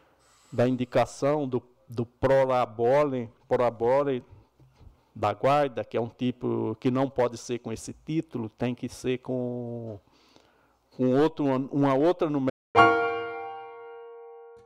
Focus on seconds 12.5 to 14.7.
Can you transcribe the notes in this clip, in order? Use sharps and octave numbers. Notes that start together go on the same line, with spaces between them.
A#4 F5 G5 C#6 F6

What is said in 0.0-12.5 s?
da indicação do, do Prolabole, Prolabole da guarda, que é um tipo que não pode ser com esse título, tem que ser com, com outro, uma outra